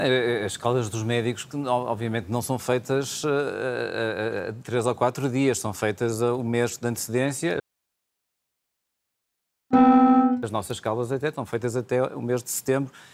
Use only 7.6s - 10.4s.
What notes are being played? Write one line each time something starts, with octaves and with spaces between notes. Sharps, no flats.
B3 C4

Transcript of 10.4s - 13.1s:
As nossas escalas até estão feitas até o mês de setembro.